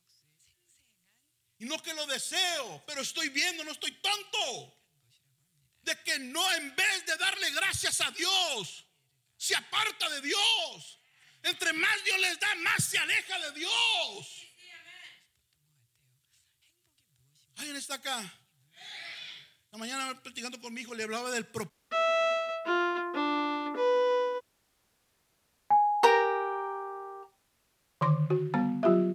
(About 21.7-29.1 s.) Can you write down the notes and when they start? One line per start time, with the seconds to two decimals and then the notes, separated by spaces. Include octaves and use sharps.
21.92 E5
22.66 F4
23.14 D4
23.76 B4
25.70 G#5
26.03 G4 A#4 A#5
28.01 D3 D#3 C6 D6
28.30 F#4
28.54 G3 B3 A#5
28.83 F#3 F4 G4 E5